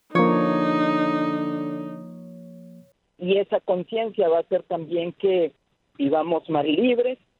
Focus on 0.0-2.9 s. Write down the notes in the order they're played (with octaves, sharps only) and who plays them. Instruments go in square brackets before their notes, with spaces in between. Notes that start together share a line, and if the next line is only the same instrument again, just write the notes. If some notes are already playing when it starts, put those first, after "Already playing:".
[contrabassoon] D3 [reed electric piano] F3 A#3 [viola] D#4 [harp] C#5